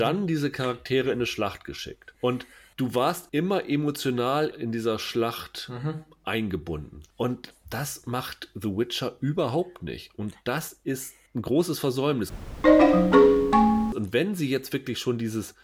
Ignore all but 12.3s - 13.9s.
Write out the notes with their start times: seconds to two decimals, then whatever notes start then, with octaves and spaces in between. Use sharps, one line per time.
12.64 D#4 C5 D5 D#5
12.79 D4 E4 C5 F5 F#5
12.93 F#3
13.12 C4 C#4 G#4 B4 C#6
13.53 A3 G#5 C#6